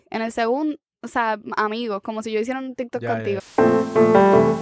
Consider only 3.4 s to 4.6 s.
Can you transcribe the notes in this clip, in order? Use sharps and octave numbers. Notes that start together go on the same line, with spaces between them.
A#2 F3 A3 C4
A#2 F3 A3
G3
C3 E3 A3